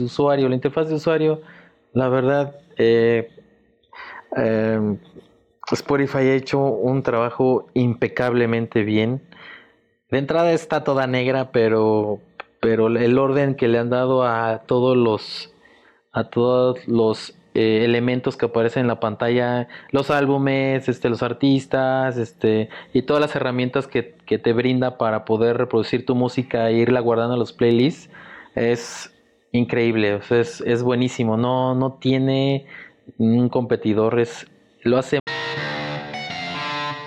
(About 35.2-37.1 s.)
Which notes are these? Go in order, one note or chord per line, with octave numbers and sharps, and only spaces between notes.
E4 A#4
D2
F#5
F2 F5
D3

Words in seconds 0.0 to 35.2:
usuario. La interfaz de usuario, la verdad, em, Spotify ha hecho un trabajo impecablemente bien. De entrada está toda negra, pero, pero el orden que le han dado a todos los, a todos los eh, elementos que aparecen en la pantalla, los álbumes, este, los artistas, este, y todas las herramientas que, te brinda para poder reproducir tu música e irla guardando en los playlists, es increíble, es, es buenísimo, no, no tiene un competidor, lo hace